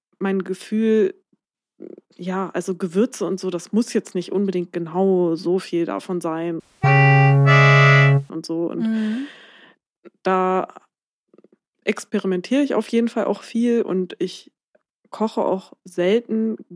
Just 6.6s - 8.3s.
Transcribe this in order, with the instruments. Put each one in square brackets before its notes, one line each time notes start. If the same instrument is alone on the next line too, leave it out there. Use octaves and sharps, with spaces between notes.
[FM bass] C#3 [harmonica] G4
[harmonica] G#3 D5 E5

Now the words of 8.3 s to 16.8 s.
und so. Und mhm. da experimentiere ich auf jeden Fall auch viel und ich koche auch selten